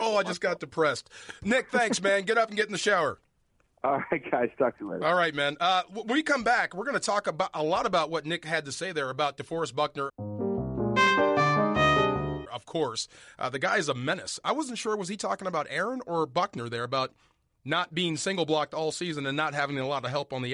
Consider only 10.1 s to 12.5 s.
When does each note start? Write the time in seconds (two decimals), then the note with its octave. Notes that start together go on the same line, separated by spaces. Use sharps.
10.18 G#2
10.39 G3 A#3
10.57 C2
10.77 A#2 G#3
10.97 G3 C5
11.17 D4 G4 A#4 D5
11.37 D3 D5
11.56 G#3 D#4
11.76 D2 D#5
11.96 C3 G3 D4 G#4
12.15 D2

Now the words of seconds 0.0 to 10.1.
Oh, I just got depressed. Nick, thanks, man. Get up and get in the shower. All right, guys, talk to you later. All right, man. Uh, when we come back, we're going to talk about a lot about what Nick had to say there about DeForest Buckner.